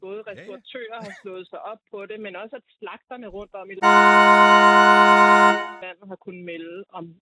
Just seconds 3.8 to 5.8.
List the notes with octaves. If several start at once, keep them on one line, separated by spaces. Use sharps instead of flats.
G#3 F4 F#5 A#5 F#6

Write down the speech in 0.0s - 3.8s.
både restauratører har slået sig op på det, men også at slagterne rundt om i